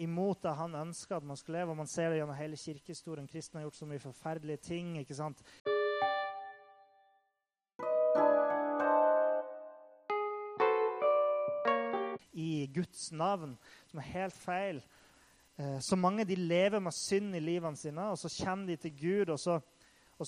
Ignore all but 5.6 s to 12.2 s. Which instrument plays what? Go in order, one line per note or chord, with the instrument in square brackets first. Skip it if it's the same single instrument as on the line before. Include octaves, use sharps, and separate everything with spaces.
[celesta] G#4 [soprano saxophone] D5
[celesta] G5
[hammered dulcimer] B4 D#5
D4 E4 G#4
F#5
C5 D#5 F#5 A5
[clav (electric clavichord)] G#4
[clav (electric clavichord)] F#4 B4 C5 [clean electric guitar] A4
[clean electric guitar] D5
[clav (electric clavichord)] A#3 C#5
[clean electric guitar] G4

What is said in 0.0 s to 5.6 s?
imot det han ønsker at man skal leve. Og Man ser det gjennom hele kirkehistorien. Kristne har gjort så mye forferdelige ting ikke sant,